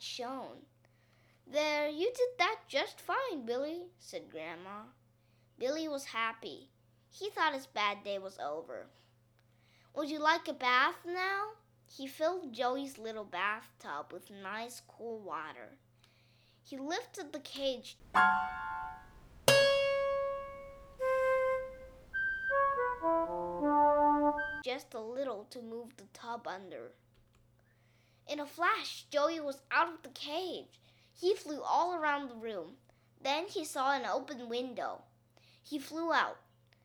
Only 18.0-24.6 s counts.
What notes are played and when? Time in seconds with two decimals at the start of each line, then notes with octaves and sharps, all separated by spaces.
18.14 F#5 A5 C6 C#6 F6 G#6
19.48 C#5
21.00 C5
22.14 G6
22.51 C#5
22.78 B4
23.03 E4
23.26 F3
23.61 D4
24.38 G6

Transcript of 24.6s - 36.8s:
just a little to move the tub under. In a flash, Joey was out of the cage. He flew all around the room. Then he saw an open window. He flew out.